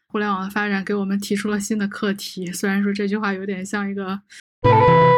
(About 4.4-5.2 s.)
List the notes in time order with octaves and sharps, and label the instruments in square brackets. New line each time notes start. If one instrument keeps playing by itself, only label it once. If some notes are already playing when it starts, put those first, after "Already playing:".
[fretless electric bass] A2 C3 [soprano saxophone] B4
[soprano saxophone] A4
B4
[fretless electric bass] C3 E3
C3